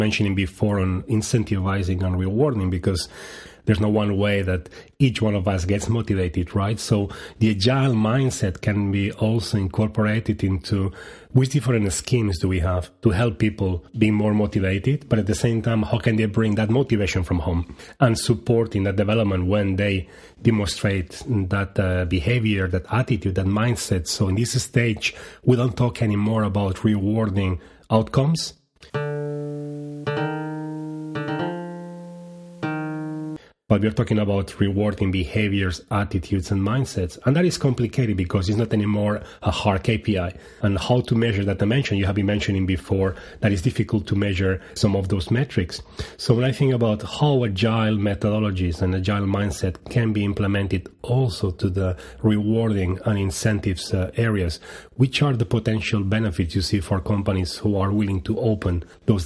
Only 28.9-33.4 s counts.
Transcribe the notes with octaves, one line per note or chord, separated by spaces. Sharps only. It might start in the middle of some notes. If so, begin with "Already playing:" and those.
D3
D3
D#3
D3
D#3
F3
D#3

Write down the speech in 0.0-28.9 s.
mentioning before on incentivizing and rewarding because There's no one way that each one of us gets motivated, right? So the agile mindset can be also incorporated into which different schemes do we have to help people be more motivated, but at the same time, how can they bring that motivation from home and support in that development when they demonstrate that uh, behavior, that attitude, that mindset. So in this stage, we don't talk anymore about rewarding outcomes,